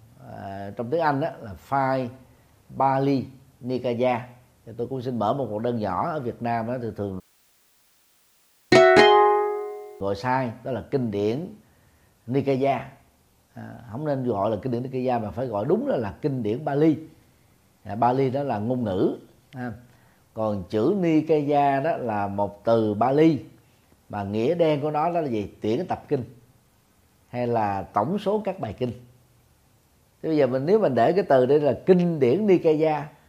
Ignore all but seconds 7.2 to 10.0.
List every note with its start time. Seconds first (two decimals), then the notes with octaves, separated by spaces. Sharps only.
8.72 F#4 E5
8.96 G#4 D#5 C6